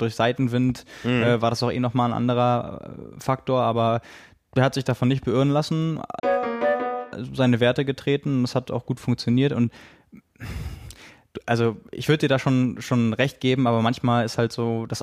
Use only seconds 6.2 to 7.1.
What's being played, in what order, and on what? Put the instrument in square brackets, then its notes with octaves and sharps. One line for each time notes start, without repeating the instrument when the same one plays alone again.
[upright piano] B3 [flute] C#5
[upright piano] A#3
[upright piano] B3 [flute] D5
[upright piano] B3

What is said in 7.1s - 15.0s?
seine Werte getreten, es hat auch gut funktioniert und also ich würde dir da schon schon recht geben, aber manchmal ist halt so das